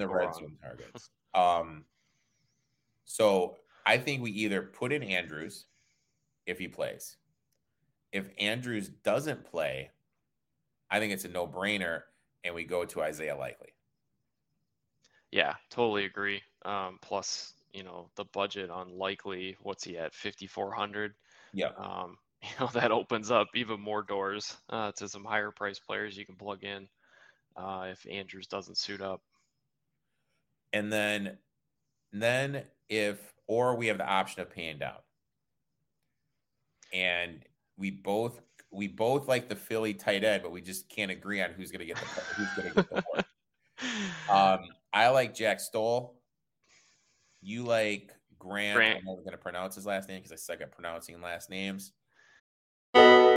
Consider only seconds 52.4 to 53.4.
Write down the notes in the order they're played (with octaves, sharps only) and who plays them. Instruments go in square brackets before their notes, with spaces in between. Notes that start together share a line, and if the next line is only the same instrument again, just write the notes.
[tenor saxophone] B3 [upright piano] F#4 A4 D#5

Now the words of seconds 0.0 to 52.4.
the red wrong. zone targets. um, so I think we either put in Andrews if he plays. If Andrews doesn't play, I think it's a no brainer, and we go to Isaiah Likely. Yeah, totally agree. Um, plus, you know, the budget on Likely, what's he at? 5,400. Yeah. Um, you know, that opens up even more doors uh, to some higher price players you can plug in uh, if Andrews doesn't suit up. And then, then if, or we have the option of paying down. And we both we both like the Philly tight end, but we just can't agree on who's going to get the who's going to get the. Um, I like Jack Stoll. You like Grant. Grant. I'm never going to pronounce his last name because I suck at pronouncing last names.